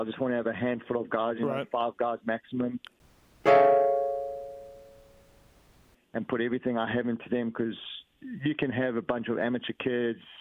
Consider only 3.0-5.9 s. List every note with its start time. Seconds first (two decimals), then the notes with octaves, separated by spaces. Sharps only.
3.46 G#4 A4 C#5 E5 F5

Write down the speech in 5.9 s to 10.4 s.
and put everything I have into them because you can have a bunch of amateur kids,